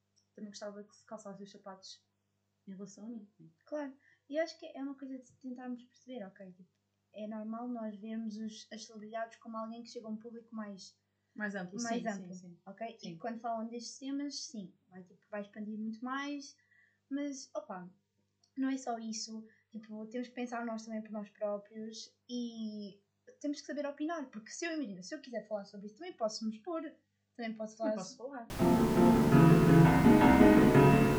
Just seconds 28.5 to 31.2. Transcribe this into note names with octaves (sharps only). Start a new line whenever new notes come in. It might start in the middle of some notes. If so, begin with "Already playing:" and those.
C3 F3 A#3
D2
C3 F3 A#3
D2
C#3 E3
D2
C#3 E3
C2
B2 G#3 B3 D#4
C2
B2 G#3 B3 D#4
D2
C#3 F#3
D2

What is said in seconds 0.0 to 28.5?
também gostava que se calçasse os sapatos em relação a mim. Claro, e acho que é uma coisa de tentarmos perceber, ok? Tipo, é normal nós vermos os, as celebridades como alguém que chega a um público mais, Mais amplo, mais sim, amplo, sim, sim. ok? Sim. E quando falam destes temas, sim, vai, tipo, vai expandir muito mais, mas, opa, não é só isso. Tipo, temos que pensar nós também por nós próprios e temos que saber opinar, porque se eu imagino, se eu quiser falar sobre isso, também posso me expor, também posso falar, Também posso falar.